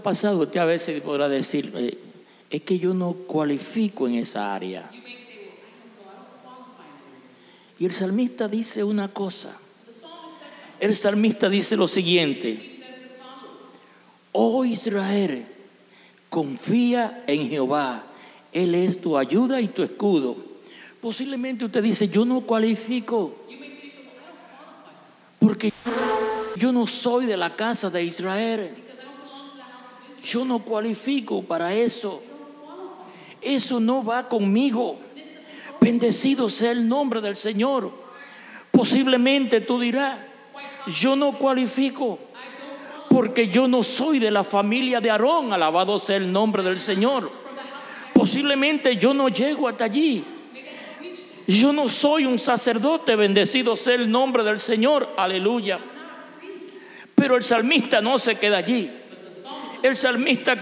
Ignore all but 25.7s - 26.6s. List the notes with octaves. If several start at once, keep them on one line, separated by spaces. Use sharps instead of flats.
B3
A#4
C5
A4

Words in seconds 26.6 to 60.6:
yo no soy de la casa de Israel. Yo no cualifico para eso. Eso no va conmigo. Bendecido sea el nombre del Señor. Posiblemente tú dirás, yo no cualifico porque yo no soy de la familia de Aarón. Alabado sea el nombre del Señor. Posiblemente yo no llego hasta allí. Yo no soy un sacerdote. Bendecido sea el nombre del Señor. Aleluya. Pero el salmista no se queda allí. El salmista